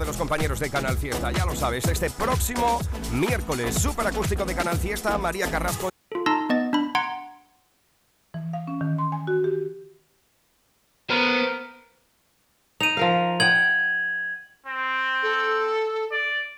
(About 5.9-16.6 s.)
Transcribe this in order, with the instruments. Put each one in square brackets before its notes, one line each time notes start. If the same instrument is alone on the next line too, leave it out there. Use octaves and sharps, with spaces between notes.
[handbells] F4 A4
D#4 A5 A#5 C6 E6 A#6
B3 D#5 A6
D4 B5
F#5 A#5 C6 G#6 D7
[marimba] E3
F5
C#4
D#3
C6
G#5
F#4
G4
[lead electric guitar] B3 [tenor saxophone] A#4 [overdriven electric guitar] C5 B5
[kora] D#4 [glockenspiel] D#7 F7
[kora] F3 A#4 F5
[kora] D#5 F#5 G5 [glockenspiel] G#6 F#7
[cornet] C4
[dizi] A4
[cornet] D5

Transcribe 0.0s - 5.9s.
de los compañeros de Canal Fiesta. Ya lo sabes, este próximo miércoles, super acústico de Canal Fiesta, María Carrasco